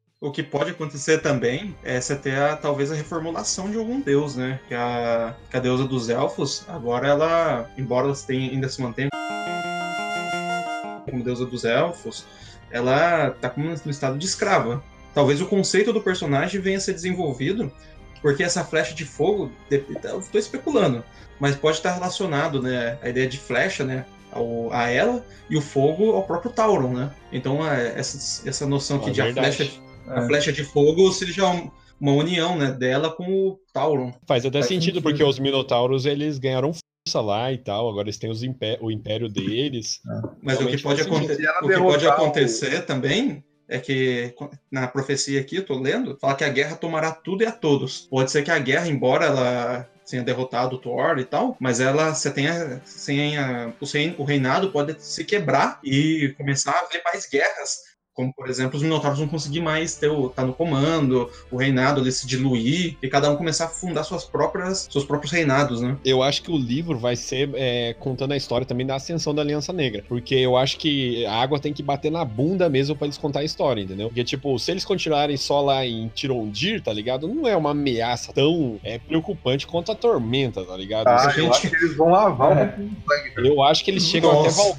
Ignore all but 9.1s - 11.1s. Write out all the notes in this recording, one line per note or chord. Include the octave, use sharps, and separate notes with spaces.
D#4 F5
G#3
F3
F3
D#4
G#3
F3
F3
A#4
D#4
G#3